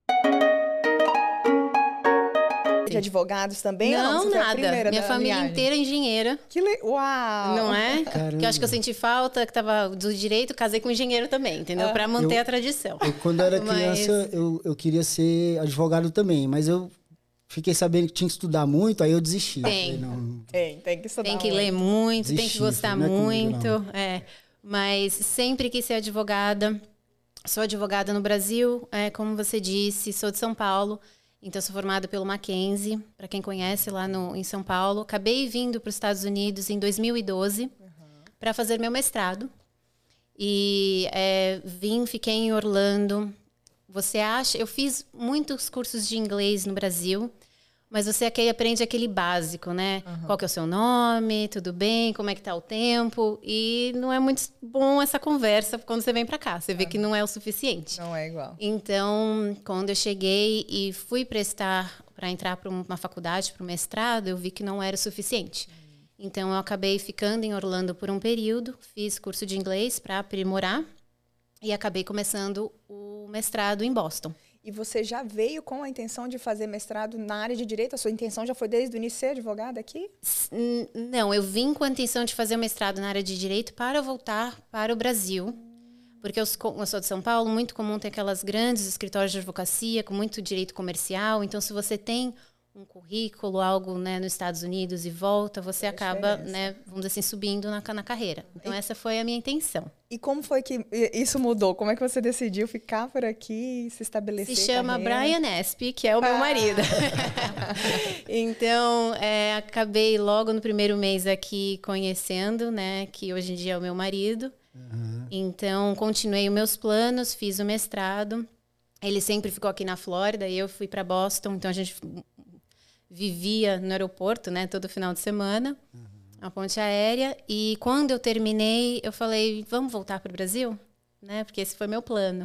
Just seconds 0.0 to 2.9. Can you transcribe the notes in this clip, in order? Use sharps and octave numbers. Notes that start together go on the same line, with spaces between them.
F#5
C#4 G#4 D#5
F#5
D#5
D#4 A#4 D#5
D#5
A#5
G#5
C#4 F#4 A#4
G#5
C#4 F#4 A#4 C#5
D#5
G#5
C#4 G#4 D#5